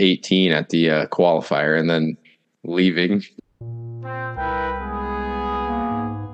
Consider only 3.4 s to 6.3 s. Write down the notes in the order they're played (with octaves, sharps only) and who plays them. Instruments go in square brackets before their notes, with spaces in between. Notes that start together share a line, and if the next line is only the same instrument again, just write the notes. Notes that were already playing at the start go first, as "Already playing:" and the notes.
[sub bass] A#2
[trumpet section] C4
[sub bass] C2 [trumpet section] E4 A#4 B4 [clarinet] G5
[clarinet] G#3 [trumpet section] B3 G#4
[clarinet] A#3
[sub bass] G#2